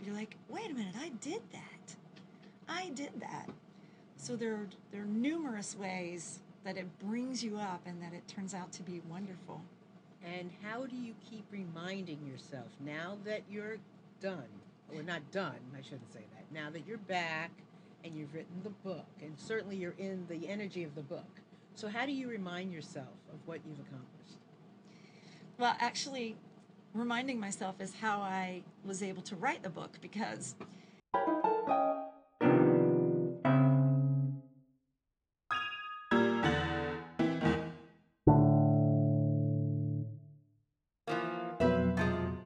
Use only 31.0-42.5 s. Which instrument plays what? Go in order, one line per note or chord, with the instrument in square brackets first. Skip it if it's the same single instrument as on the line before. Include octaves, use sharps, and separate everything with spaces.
[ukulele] G4 A#4 C#5 B5
D#4 E4
A4 A#4 A5
C#4 D#5 G5
[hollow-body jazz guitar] C3 D#3 F3 B3 D4 A#4
C#3 C4 E5 B5
[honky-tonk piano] D#6 G#6 D#7 F7
A#2 G3 A#5 E6 G#6
E2 D3 F#5 A6 F#7
E3 C4 E4
E2 G#2 D#3
[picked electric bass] A2 D3
[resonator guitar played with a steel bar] E3 F3 A#3
[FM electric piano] F2 B2 F#3 [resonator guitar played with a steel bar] C4 B4 E5
[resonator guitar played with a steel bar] C3 F3 G#3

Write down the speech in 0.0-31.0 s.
You're like, wait a minute, I did that. I did that. So there there are numerous ways that it brings you up and that it turns out to be wonderful. And how do you keep reminding yourself now that you're done, or not done, I shouldn't say now that you're back and you've written the book, and certainly you're in the energy of the book. So, how do you remind yourself of what you've accomplished? Well, actually, reminding myself is how I was able to write the book because,